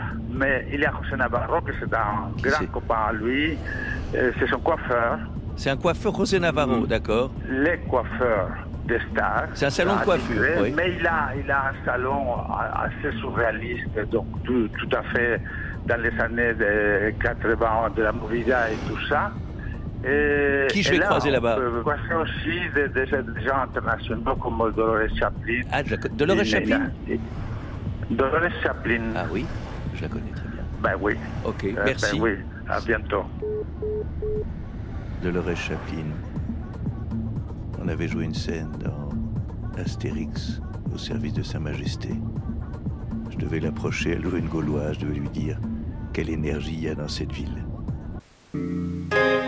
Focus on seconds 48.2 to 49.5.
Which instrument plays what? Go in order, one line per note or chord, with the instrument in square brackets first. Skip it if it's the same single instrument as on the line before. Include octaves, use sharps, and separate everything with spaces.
[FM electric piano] F2 D3
[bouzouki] G#3 C4 [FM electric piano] D#5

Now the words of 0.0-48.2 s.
Mais il y a José Navarro, que c'est un grand copain à lui. C'est son coiffeur, C'est un coiffeur José Navarro, d'accord les coiffeurs des stars. C'est un salon de coiffure, oui. Mais il a, il a un salon assez surréaliste, donc tout, tout à fait dans les années de 80 de la Movida et tout ça. Et, Qui je vais là, croiser on là-bas peut aussi des, des- des gens internationaux comme Dolores Chaplin. Ah, la Dolores Chaplin Dolores Chaplin. Ah oui, je la connais très bien. Ben oui. Ok, Euh, merci. Ben oui, à bientôt. Dolores Chaplin. On avait joué une scène dans Astérix au service de Sa Majesté. Je devais l'approcher, elle jouait une gauloise, je devais lui dire quelle énergie il y a dans cette ville.